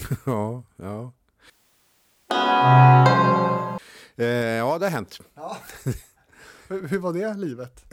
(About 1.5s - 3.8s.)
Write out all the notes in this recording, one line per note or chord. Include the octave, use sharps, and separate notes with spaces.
G#3 B3 C#4 F#4
C3
B2 F3 G3 C5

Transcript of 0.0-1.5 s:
ja, ja.